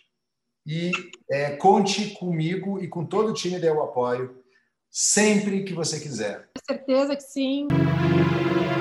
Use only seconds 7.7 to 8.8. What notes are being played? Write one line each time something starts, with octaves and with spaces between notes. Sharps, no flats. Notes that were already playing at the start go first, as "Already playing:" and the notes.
Already playing: F#2 C#3 E3 E4
F4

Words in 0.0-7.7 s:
E é, conte comigo e com todo o time da Eu Apoio sempre que você quiser. Certeza que sim.